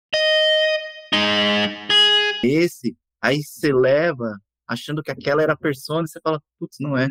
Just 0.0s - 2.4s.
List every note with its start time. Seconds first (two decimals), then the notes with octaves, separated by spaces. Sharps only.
0.14 D#5
1.13 G#3 D#4
1.90 G#4